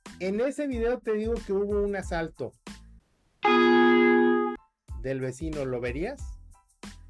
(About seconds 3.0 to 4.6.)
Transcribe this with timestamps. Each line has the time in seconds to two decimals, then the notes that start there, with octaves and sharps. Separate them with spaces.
3.45 B3 F4 G#4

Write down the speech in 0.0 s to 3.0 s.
en ese video te digo que hubo un asalto